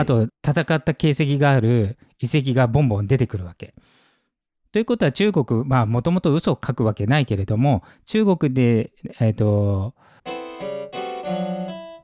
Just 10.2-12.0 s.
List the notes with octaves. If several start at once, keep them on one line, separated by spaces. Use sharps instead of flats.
B3 C4 E4 A4 C5
C#3 G3
G3 A3 B3 C4 F#4
F3 F#3 D4
E4